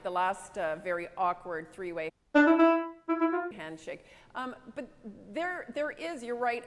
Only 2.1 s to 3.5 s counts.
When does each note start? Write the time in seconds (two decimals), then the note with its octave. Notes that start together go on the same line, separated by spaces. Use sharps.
2.35 D4
2.47 E4
2.59 E4
3.08 E4
3.20 E4
3.32 F4